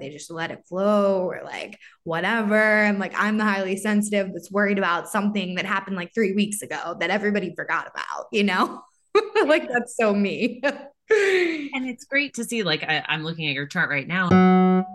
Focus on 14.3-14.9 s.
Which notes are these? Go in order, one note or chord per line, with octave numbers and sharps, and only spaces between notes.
F#3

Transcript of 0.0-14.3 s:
they just let it flow or like whatever. And like I'm the highly sensitive that's worried about something that happened like three weeks ago that everybody forgot about, you know? like that's so me. and it's great to see like I, am looking at your chart right now